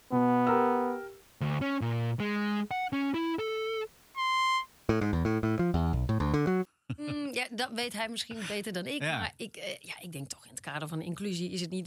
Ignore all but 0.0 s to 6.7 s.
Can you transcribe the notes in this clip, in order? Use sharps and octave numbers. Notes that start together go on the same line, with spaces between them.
B2 B3
G4 A#4 E6
D2
C#4
A#2
G#3
F#5
C#4
E4
A4
C6
A2
G#2
E2
A2
A2
F3
E2
B1
A2
D2
D3
F#3